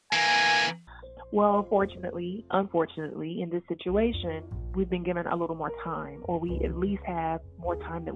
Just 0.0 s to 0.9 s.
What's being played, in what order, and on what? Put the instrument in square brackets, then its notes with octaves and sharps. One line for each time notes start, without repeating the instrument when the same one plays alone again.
[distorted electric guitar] E3 A#3 [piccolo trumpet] G#5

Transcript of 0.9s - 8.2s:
Well, fortunately, unfortunately, in this situation, we've been given a little more time, or we at least have more time that